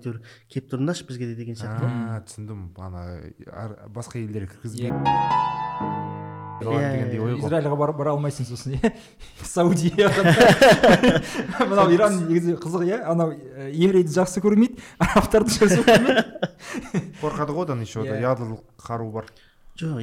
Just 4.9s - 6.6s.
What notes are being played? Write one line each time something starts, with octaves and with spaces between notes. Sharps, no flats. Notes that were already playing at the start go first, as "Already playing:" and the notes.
Already playing: C#2 C#3 E3
G#5 A#5
A5 B5
G#2 D#3